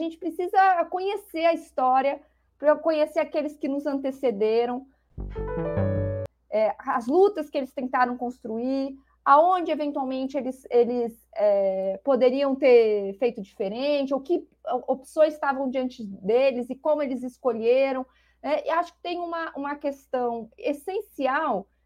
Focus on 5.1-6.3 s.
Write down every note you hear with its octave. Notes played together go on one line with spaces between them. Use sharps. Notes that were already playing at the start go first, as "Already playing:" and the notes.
G1
G1 A4
B4
E3
D5
G2 C#5
G1